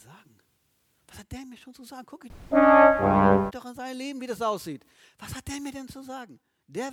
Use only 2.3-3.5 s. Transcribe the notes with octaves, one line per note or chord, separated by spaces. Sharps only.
C#4 D4 D#5
C#2 G2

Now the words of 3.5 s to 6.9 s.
doch an sein Leben, wie das aussieht. Was hat der mir denn zu sagen? Der